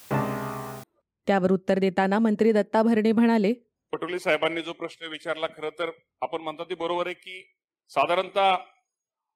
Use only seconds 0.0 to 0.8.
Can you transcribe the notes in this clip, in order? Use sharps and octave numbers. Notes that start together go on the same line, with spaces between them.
C#2 C3 G#3 D4 A5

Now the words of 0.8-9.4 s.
त्यावर उत्तर देताना मंत्री दत्ता भरणे म्हणाले पटोले साहेबांनी जो प्रश्न विचारला खरं तर आपण म्हणतो ते बरोबर आहे की साधारणतः